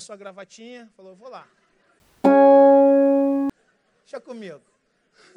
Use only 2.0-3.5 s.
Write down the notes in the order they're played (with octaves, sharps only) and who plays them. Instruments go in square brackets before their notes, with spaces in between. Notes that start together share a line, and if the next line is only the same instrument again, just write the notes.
[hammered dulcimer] C#4 C#5 G#5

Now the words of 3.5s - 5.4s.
Deixa comigo.